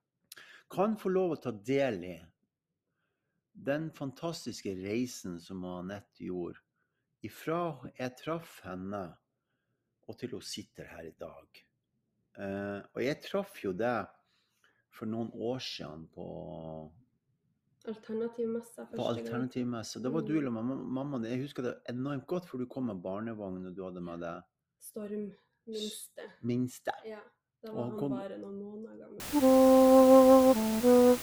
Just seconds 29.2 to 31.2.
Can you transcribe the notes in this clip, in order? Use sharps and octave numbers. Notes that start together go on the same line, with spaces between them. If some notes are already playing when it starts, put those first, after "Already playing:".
D4
C4
A3
B3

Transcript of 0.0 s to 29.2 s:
kan få lov å ta del i den fantastiske reisen som Anette gjorde. Ifra jeg traff henne og til hun sitter her i dag. Eh, og jeg traff jo det for noen år siden på Alternativmessa på alternativmessa. Da var Mm. du eller mamma, mammaen. Jeg husker det enormt godt, for du kom med barnevogn og du hadde med deg Storm. Minste. minste. Ja. Da Og var han kom- bare noen måneder gammel.